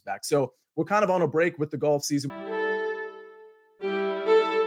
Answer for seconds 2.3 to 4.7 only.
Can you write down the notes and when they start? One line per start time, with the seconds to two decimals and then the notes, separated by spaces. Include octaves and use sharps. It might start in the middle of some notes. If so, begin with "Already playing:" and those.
Already playing: G3 E4
2.49 A4
3.82 G3 E4 G4
4.27 A4